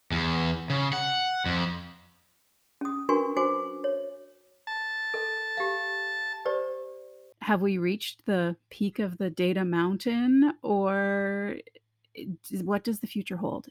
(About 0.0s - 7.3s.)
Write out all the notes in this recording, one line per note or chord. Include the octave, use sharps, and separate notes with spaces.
E2
C#3
F#5
F2
C#4 D#6
D4 F#4 A#4 B4 G#5 C#6
F#4 C5 G#5 D6
C#5
A5
A4 D#5
G4 F5
G4 C5 D5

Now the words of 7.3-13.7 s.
Have we reached the peak of the data mountain, or what does the future hold?